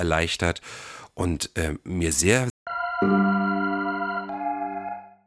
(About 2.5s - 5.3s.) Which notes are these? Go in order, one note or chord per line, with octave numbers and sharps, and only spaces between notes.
F5 B5 F6
G2 G3
F5 G#5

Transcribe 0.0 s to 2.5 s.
erleichtert und äh, mir sehr,